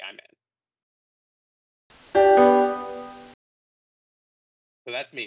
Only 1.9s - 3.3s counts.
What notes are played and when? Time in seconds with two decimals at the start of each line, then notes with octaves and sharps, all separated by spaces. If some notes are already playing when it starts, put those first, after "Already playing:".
2.15 D4 G4
2.37 B3